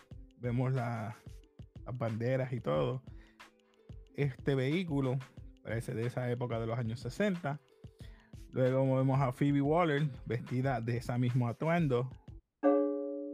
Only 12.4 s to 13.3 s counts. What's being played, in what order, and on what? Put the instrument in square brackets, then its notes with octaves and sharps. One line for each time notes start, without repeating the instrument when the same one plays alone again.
[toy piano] D4 G#4 C#5 F5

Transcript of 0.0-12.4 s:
vemos las banderas y todo. Este vehículo parece de esa época de los años 60. Luego vemos a Phoebe Waller vestida de esa misma atuendo.